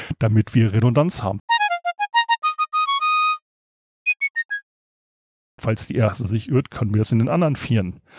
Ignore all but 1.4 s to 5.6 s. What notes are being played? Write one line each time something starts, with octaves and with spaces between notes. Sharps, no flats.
A#5
G#5
F5
F5
G#5
A#5
A#5
D#6
D#6
D#6
C#6
D#6
D#7
C#7
A#6
G#6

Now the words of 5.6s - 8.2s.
Falls die erste sich irrt, können wir es in den anderen vieren